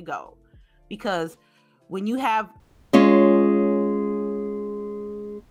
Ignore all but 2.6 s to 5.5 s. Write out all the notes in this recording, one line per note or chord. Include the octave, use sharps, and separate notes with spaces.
G#3 C#4 F4 C#5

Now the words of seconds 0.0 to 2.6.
to go because when you have